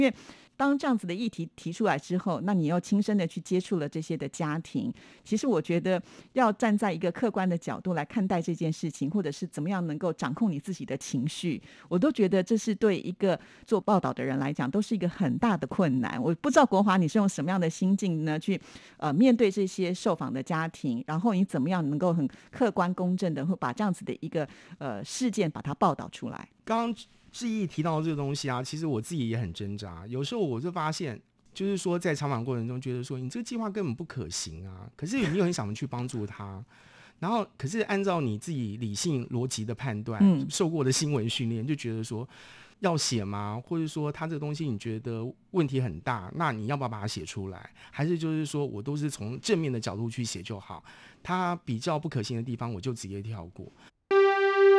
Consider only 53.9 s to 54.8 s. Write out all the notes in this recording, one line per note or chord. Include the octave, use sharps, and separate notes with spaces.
G4